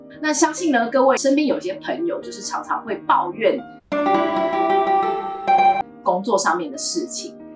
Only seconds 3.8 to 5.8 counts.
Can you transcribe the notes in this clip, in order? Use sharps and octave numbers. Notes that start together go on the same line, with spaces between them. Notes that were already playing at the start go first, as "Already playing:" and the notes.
D4
G4
E4
E4
G4
G4
G4
A4
G5
G5